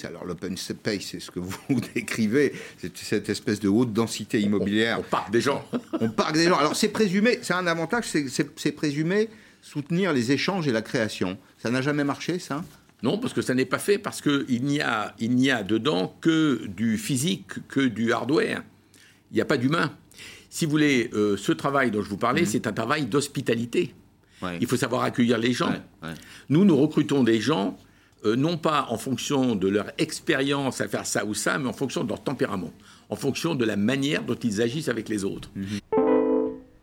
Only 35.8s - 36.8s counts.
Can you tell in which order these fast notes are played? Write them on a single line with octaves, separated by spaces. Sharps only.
A4 C4 D#4 B4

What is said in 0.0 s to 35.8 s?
Alors l'open space, c'est ce que vous décrivez, c'est cette espèce de haute densité immobilière. On, parque des gens. on parque des gens. Alors c'est présumé, c'est un avantage, c'est- présumé soutenir les échanges et la création. Ça n'a jamais marché, ça? Non, parce que ça n'est pas fait, parce qu'il n'y a, il n'y a dedans que du physique, que du hardware. Il n'y a pas d'humain. Si vous voulez, euh, ce travail dont je vous parlais, c'est un travail d'hospitalité. Il faut savoir accueillir les gens. Nous, nous recrutons des gens, euh, non pas en fonction de leur expérience à faire ça ou ça, mais en fonction de leur tempérament, en fonction de la manière dont ils agissent avec les autres.